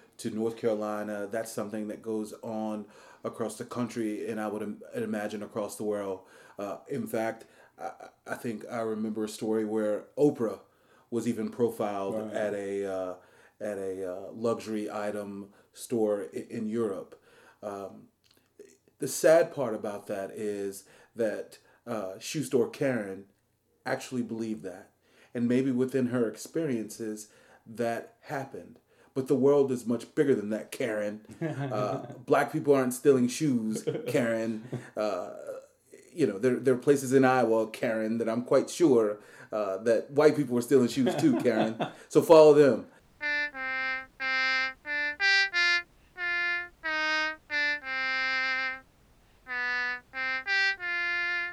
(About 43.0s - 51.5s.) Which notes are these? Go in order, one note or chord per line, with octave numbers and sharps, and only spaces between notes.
D4
C4
C4
D4
G4
F4
F4
D#4
D4
C4
B3
C4
G4
F4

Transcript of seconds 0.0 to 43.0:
to North Carolina. That's something that goes on across the country, and I would Im- imagine across the world. Uh, in fact, I, I think I remember a story where Oprah was even profiled Right. at a uh, at a uh, luxury item store in, in Europe. Um, the sad part about that is that uh, shoe store Karen actually believed that, and maybe within her experiences that happened. But the world is much bigger than that, Karen. Uh, black people aren't stealing shoes, Karen. Uh, you know, there, there are places in Iowa, Karen, that I'm quite sure uh, that white people are stealing shoes too, Karen. so follow them.